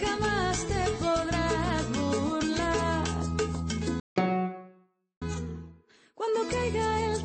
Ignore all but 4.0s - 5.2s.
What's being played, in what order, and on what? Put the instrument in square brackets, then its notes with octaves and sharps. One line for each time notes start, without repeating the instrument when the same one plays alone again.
[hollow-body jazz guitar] F#3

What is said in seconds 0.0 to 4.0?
jamás te podrás burlar.